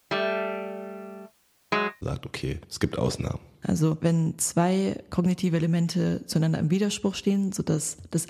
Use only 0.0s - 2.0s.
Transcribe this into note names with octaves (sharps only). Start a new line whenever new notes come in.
G3 A3
F#3 G#3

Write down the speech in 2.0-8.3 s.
sagt, okay, es gibt Ausnahmen. Also wenn zwei kognitive Elemente zueinander im Widerspruch stehen, sodass das